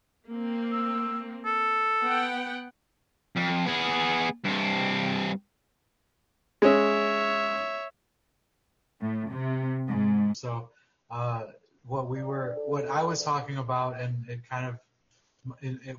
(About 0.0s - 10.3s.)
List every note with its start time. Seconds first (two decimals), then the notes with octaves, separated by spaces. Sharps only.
0.28 A#3 C4
0.72 E6
1.45 A4
2.02 B3 F#5 G5
3.36 F2
3.66 B3 G#4
4.45 G2 C4
6.62 G#3 C#4 C#5 E5
9.00 A2
9.30 C3
9.89 G#2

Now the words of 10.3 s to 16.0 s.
so uh, what we were, what I was talking about, and it kind of, it, it,